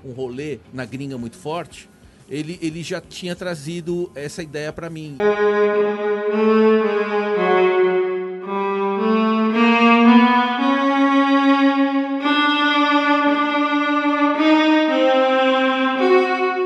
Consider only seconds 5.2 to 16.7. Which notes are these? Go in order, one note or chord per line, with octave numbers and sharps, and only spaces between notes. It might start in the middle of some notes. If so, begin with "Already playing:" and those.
Already playing: G#3
G#3
A3
G#3
F#3
G3
A3
A#3
B3
C#4
D4
D4
D#4
C4
F#4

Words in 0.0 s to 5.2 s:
um rolê na gringa muito forte. Ele, ele já tinha trazido essa ideia pra mim.